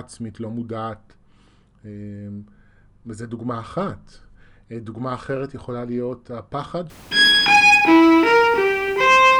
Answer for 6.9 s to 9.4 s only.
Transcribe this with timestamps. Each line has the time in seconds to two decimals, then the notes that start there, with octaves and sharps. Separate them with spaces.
7.13 G#6
7.48 G#5
7.87 E4
8.25 A#4
8.56 G4
8.98 C5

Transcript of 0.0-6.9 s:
עצמית לא מודעת. אה, וזו דוגמה אחת. דוגמה אחרת יכולה להיות הפחד,